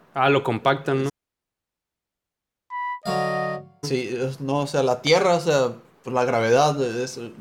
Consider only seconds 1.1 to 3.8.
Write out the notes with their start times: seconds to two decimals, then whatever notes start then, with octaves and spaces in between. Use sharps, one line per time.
2.71 B5
3.06 D3 F#3 D#5 F5